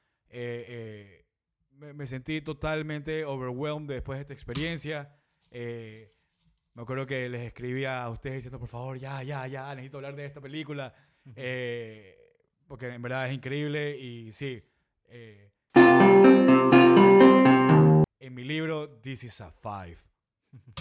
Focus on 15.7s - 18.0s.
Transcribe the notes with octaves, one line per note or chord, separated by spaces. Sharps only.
C3 F4
G3
C4
C3
C3 F4
G3
C4
C3
D#2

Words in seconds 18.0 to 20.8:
en mi libro, This is a Five.